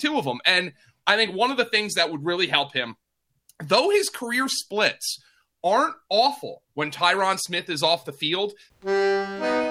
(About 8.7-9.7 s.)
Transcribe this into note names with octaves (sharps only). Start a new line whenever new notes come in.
G3
B3 D#4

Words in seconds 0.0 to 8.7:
two of them. And I think one of the things that would really help him, though his career splits aren't awful when Tyron Smith is off the field,